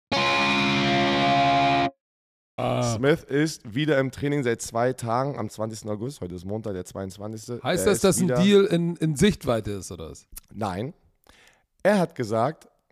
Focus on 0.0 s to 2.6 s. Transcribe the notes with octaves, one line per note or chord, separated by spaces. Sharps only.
C#4 F4